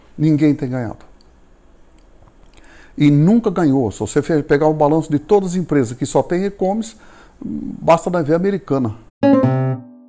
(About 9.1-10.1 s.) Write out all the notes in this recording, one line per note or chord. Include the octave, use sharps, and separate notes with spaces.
C#4
C4
C3